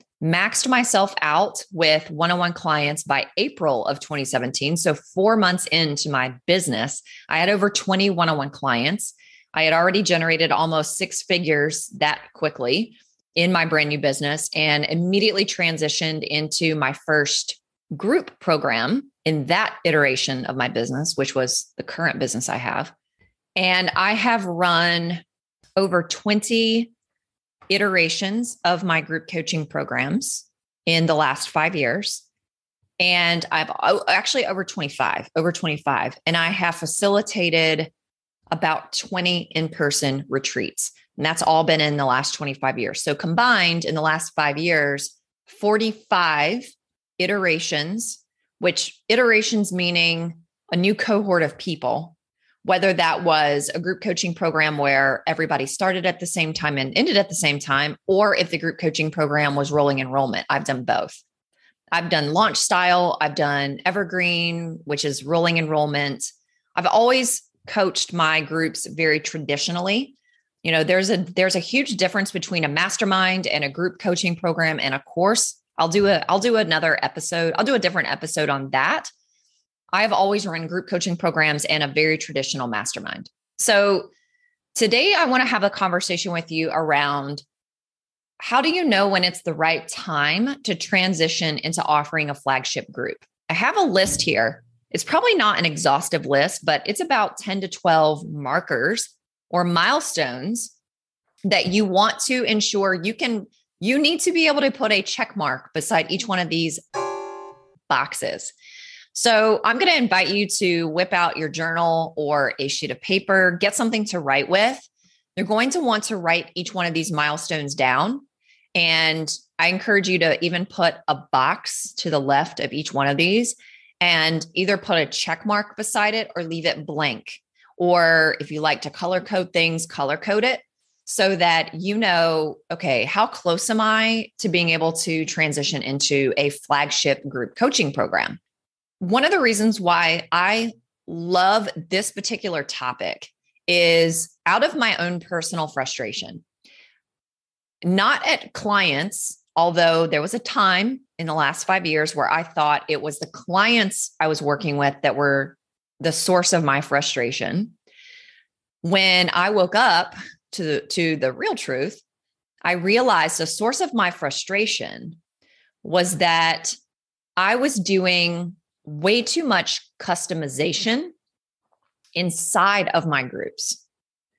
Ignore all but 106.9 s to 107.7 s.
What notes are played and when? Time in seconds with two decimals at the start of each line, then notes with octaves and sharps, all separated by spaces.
106.94 D4 F4 G4 C#5 G#5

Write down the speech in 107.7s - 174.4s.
boxes. So I'm going to invite you to whip out your journal or a sheet of paper, get something to write with. You're going to want to write each one of these milestones down. And I encourage you to even put a box to the left of each one of these and either put a check mark beside it or leave it blank. Or if you like to color code things, color code it so that you know, okay, how close am I to being able to transition into a flagship group coaching program? One of the reasons why I love this particular topic is out of my own personal frustration, not at clients, although there was a time in the last five years where I thought it was the clients I was working with that were the source of my frustration. When I woke up to, to the real truth, I realized the source of my frustration was that I was doing way too much customization inside of my groups.